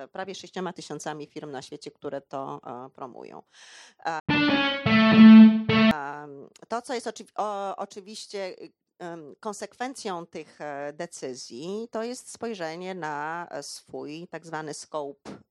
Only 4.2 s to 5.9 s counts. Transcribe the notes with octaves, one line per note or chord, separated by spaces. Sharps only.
D4
C#4
A3
A3
A3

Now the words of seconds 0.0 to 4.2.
prawie sześcioma tysiącami firm na świecie, które to promują.